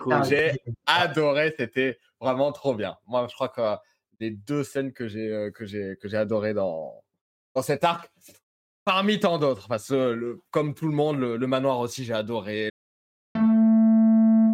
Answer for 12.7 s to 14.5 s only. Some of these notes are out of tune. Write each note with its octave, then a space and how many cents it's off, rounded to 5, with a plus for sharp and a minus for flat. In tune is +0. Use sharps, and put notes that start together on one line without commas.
A3 +20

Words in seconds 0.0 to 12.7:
cool. j'ai adoré c'était vraiment trop bien. Moi je crois que les deux scènes que j'ai euh, que j'ai que j'ai adoré dans dans cet arc parmi tant d'autres parce que le, comme tout le monde le, manoir aussi j'ai adoré